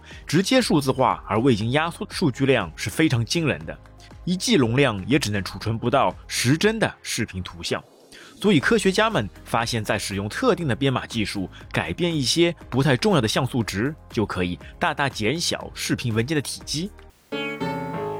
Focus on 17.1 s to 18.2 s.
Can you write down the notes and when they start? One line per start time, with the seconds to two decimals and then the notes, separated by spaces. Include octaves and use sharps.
17.32 D3 A3 C#4
17.60 E2 C3 C#4 A4
17.93 G#1 G#4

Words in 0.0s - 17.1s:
直接数字化而未经压缩的，数据量是非常惊人的，一 G 容量也只能储存不到十帧的视频图像。所以，科学家们发现，在使用特定的编码技术改变一些不太重要的像素值，就可以大大减小视频文件的体积。